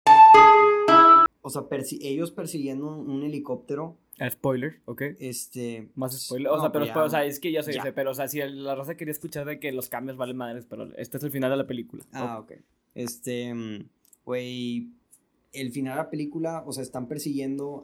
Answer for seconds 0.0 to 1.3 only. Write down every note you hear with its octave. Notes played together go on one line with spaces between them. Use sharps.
A5
G#4
E4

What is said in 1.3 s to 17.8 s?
o sea, persi- ellos persiguiendo un, un helicóptero, Ah, spoiler, ok. este... Más spoiler. O no, sea, pero, ya, o sea, es que ya ya sé, pero, o sea, si la raza quería escuchar de que los cambios valen madres, pero este es el final de la película. Ah, ok. Este, güey, el final de la película, o sea, están persiguiendo.